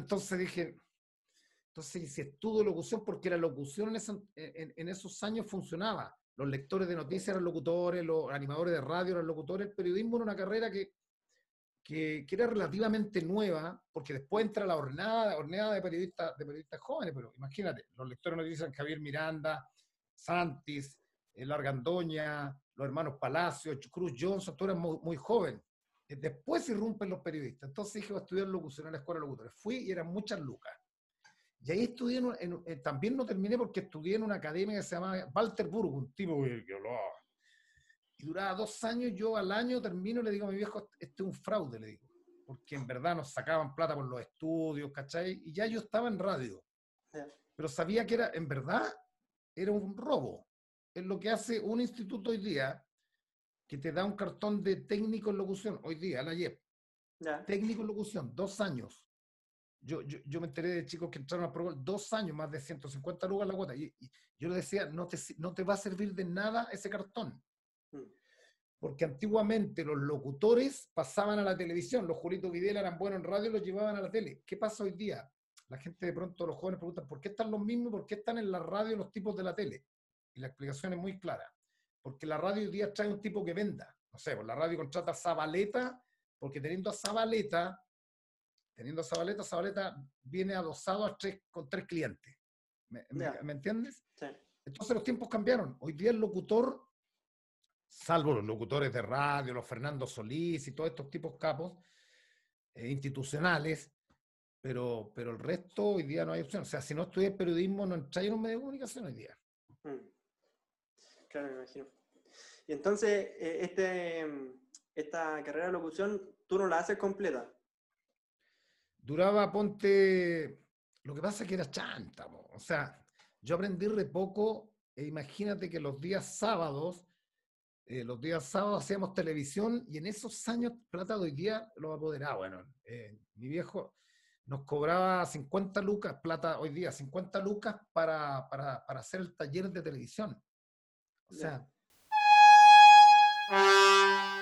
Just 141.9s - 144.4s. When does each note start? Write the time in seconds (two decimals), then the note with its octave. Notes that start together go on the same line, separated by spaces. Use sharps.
142.13 G#5
143.51 G3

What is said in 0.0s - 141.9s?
Entonces dije, entonces hice estudio de locución porque la locución en, esa- en- en esos años funcionaba. Los lectores de noticias eran locutores, los animadores de radio eran locutores. El periodismo era una carrera que, que, que era relativamente nueva, porque después entra la hornada, horneada de periodistas, de periodistas jóvenes, pero imagínate, los lectores de noticias eran Javier Miranda, Santis, el Argandoña, los hermanos Palacios, Cruz Johnson, tú eras muy, muy joven. Eh, Después irrumpen los periodistas. Entonces dije, voy a estudiar locución en la escuela de locutores. Fui y eran muchas lucas. Y ahí estudié, en un- en- eh, también no terminé porque estudié en una academia que se llama Walter Burg, un tipo que, que hablaba. Y y duraba dos años, yo al año termino y le digo a mi viejo, este es un fraude, le digo, porque en verdad nos sacaban plata por los estudios, ¿cachai? Y ya yo estaba en radio, pero sabía que era, en verdad, era un robo. Es lo que hace un instituto hoy día, que te da un cartón de técnico en locución, hoy día, la YEP. Técnico en locución, dos años. Yo, yo, yo, me enteré de chicos que entraron a Pro dos años, más de 150 lucas la cuota. Y, yo le decía, no te, no te va a servir de nada ese cartón. Mm. Porque antiguamente los locutores pasaban a la televisión, los Julitos Videla eran buenos en radio y los llevaban a la tele. ¿Qué pasa hoy día? La gente de pronto, los jóvenes preguntan, ¿por qué están los mismos? ¿Por qué están en la radio los tipos de la tele? Y la explicación es muy clara. Porque la radio hoy día trae un tipo que venda. No sé, pues la radio contrata a Zabaleta, porque teniendo a Zabaleta, teniendo a Zabaleta, Zabaleta viene adosado a tres, con tres clientes. ¿Me, entiendes? Sí. Entonces los tiempos cambiaron. Hoy día el locutor, salvo los locutores de radio, los Fernando Solís y todos estos tipos capos eh, institucionales, pero, pero el resto hoy día no hay opción. O sea, si no estudias periodismo, no entras en un medio de comunicación hoy día. Mm. Claro, me imagino. Y entonces, eh, este, esta carrera de locución, tú no la haces completa. Duraba, ponte, lo que pasa es que era chanta, o sea, yo aprendí re poco, e imagínate que los días sábados, eh, los días sábados hacíamos televisión y en esos años, plata de hoy día, lo apoderaba, bueno, eh, mi viejo nos cobraba 50 lucas, plata hoy día, 50 lucas para, para, para hacer el taller de televisión. O sea,